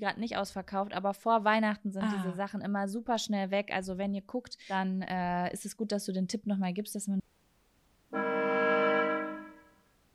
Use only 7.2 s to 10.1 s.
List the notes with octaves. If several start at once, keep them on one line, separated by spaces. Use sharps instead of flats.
D#3 G3 G#3 C4 D#4 E4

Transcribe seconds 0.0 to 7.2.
gerade nicht ausverkauft. Aber vor Weihnachten sind Ah. diese Sachen immer super schnell weg. Also wenn ihr guckt, dann äh, ist es gut, dass du den Tipp nochmal gibst, dass man